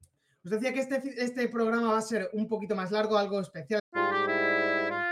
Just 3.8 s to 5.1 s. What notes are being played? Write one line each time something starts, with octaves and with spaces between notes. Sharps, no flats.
G#2 G3 F4
G4
E4
F4